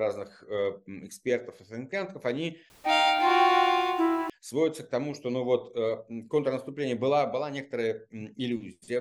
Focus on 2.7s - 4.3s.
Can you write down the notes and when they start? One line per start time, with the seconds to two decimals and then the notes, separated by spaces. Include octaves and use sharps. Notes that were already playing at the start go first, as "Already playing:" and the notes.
2.85 D#4 F5 G5
3.20 F4 F#4
3.98 E4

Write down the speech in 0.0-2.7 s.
разных э, экспертов и think они